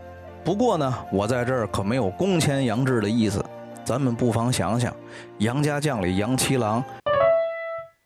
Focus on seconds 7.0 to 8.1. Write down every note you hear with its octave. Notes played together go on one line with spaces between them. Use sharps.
D5
C#5
E5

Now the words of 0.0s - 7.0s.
不过呢，我在这儿可没有公谦杨志的意思。咱们不妨想想，杨家将里杨七郎